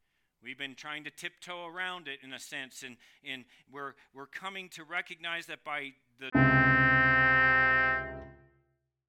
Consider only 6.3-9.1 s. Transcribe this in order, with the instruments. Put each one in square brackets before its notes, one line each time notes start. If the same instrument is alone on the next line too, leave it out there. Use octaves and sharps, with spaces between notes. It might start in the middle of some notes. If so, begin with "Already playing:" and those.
[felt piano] C#2 C3 [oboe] C4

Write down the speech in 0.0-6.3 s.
We've been trying to tiptoe around it in a sense, and, and we're, we're coming to recognize that by the